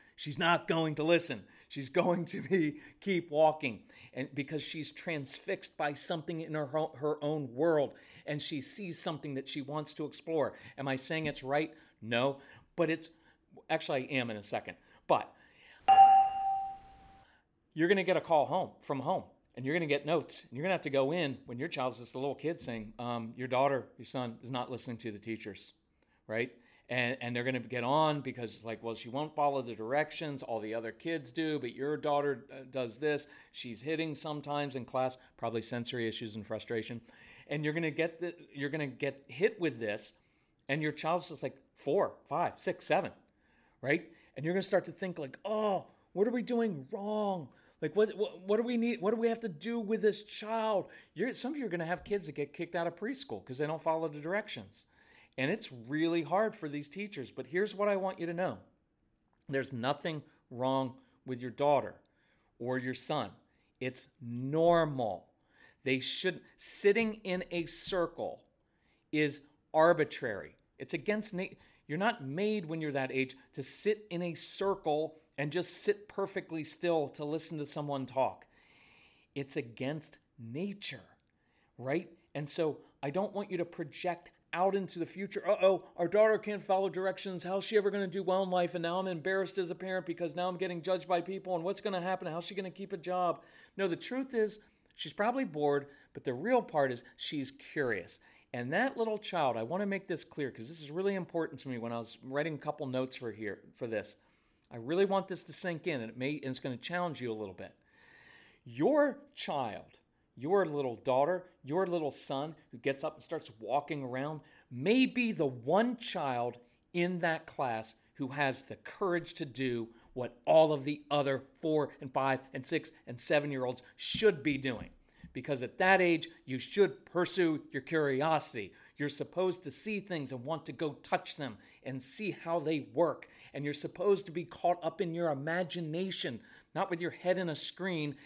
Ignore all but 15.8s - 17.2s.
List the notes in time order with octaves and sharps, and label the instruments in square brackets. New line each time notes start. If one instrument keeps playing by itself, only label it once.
[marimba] G5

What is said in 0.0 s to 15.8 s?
She's not going to listen. She's going to be keep walking. And because she's transfixed by something in her, her own world and she sees something that she wants to explore. Am I saying it's right? No. But it's actually I am in a second. But